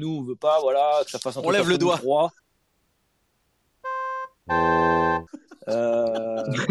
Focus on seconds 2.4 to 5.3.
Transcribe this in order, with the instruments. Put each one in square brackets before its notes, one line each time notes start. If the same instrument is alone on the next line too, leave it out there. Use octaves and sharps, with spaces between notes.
[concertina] C5
[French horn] E2 [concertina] C5 G5 A5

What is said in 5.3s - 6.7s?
Euh,